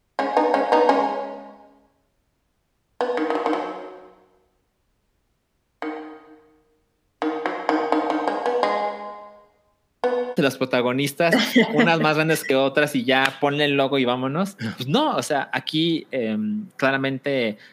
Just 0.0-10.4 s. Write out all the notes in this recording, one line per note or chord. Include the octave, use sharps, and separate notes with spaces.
G#3 C#4
B3 D#4
G#3 C#4
B3 D#4
G#3 C#4
B3
D#3
D#3
F#3
D#3
F#3
D#3
D#3
F#3
D#3
D#3
D#3
G#3
B3
G#3
B3